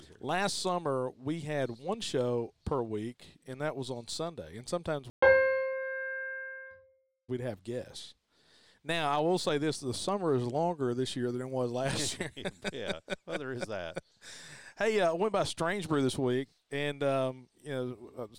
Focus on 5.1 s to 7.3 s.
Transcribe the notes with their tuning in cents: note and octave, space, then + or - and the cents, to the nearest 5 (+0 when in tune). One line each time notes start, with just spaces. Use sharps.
C5 +15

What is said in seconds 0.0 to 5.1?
here? Last summer we had one show per week, and that was on Sunday, and sometimes